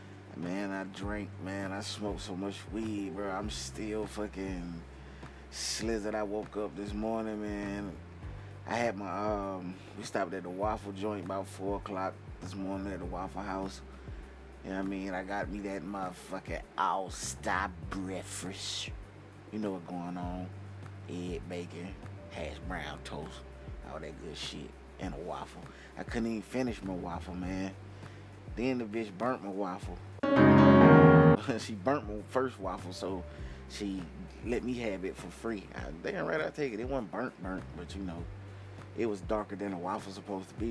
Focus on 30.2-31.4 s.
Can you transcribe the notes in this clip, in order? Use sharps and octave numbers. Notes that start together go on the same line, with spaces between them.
C#4
F#2 C#3 G#3 D#4
C#4
E2 D#3 A#3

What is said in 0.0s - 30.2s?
Man, I drank, man. I smoked so much weed, bro. I'm still fucking slizzard. I woke up this morning, man. I had my um we stopped at the waffle joint about four o'clock this morning at the Waffle House. You know what I mean? I got me that motherfucking all stop breakfast. You know what's going on. Egg, bacon, hash brown toast, all that good shit. And a waffle. I couldn't even finish my waffle, man. Then the bitch burnt my waffle.